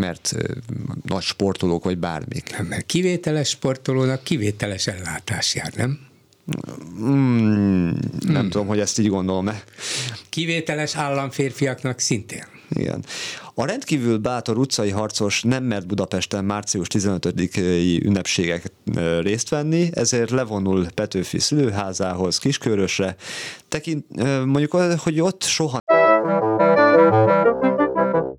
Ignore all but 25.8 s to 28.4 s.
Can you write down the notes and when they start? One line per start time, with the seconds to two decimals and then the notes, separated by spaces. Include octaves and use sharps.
25.89 E3 G3 E4 E5
26.06 A2
26.24 E3 G3
26.41 A2
26.59 E3 G3
26.76 A2 D4 D5
26.93 E3 G3
27.11 A2
27.27 E3 G3
27.44 C2 A#3 A#4
27.61 C3 G3 C4 C5
27.78 C2 D4 D5
27.96 C3 E3 G3 E4
28.13 C2 E3 E4